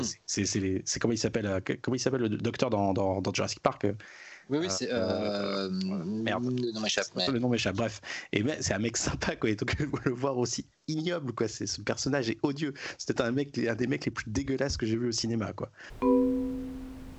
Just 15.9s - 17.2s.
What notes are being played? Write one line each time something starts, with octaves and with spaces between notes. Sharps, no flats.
C4 G4 B4 B5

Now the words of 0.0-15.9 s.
C'est, hmm. comment il s'appelle euh, Comment il s'appelle le docteur dans, dans, dans Jurassic Park euh? Oui, oui, c'est. Euh, merde. Le nom m'échappe. Le nom m'échappe, bref. Et c'est un mec sympa, quoi. Et donc, le voir aussi ignoble, quoi. C'est, ce personnage est odieux. C'était un, mec, un des mecs les plus dégueulasses que j'ai vu au cinéma, quoi.